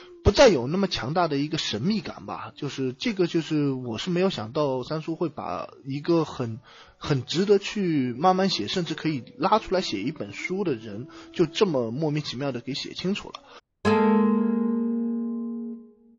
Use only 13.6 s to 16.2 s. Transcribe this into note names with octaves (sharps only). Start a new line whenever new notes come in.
G#3 A#3 A4